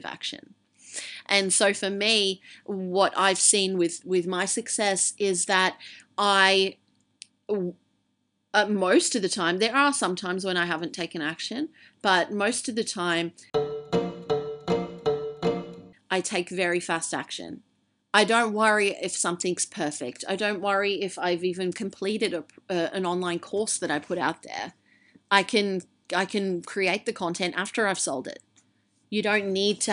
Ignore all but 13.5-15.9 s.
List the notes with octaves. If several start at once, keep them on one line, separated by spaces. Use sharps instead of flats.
D3
F3 A#3 D4
D3
F3 A#3 D4
D3
F3 A#3 D4